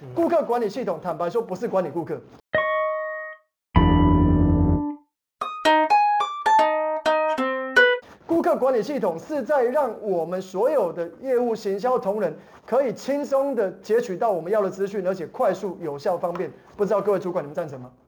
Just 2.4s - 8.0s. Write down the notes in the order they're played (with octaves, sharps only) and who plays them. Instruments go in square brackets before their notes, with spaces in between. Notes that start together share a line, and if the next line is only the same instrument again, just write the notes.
[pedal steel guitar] D#5 C#6
[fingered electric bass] F#1 E2 [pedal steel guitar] D4 B5
[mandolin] D#6
D#4
G#5
D6
A5
D#4
D#4
C4
B4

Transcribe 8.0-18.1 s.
顾客管理系统是在让我们所有的业务行销同仁可以轻松的截取到我们要的资讯，而且快速、有效、方便。不知道各位主管你们赞成吗？